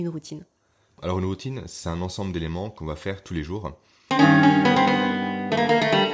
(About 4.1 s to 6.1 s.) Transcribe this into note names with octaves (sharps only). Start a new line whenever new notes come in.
C4
G2 D#3 C#4
C#4
B3
C4
B3
A3
A#3
A#3
A3
G3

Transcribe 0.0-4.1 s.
une routine. Alors une routine, c'est un ensemble d'éléments qu'on va faire tous les jours